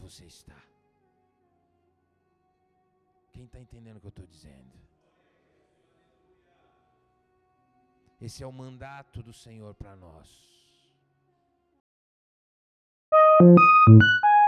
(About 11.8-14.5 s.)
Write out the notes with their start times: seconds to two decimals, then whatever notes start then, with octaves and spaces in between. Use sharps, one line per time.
13.12 D#5
13.40 F3
13.57 D#6
13.87 A2
14.00 F#6
14.23 G#5